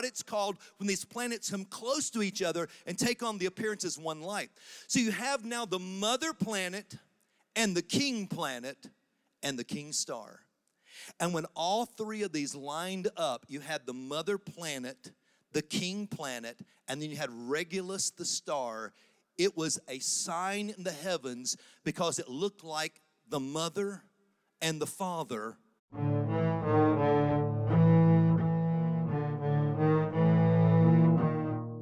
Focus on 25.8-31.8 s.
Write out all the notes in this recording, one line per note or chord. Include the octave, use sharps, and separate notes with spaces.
A2 D3
E3
A2 D#3
D3
A2
E3
A2
E3
A#2
D3
A2 D3
D#3
A2 E3
A#2
D#3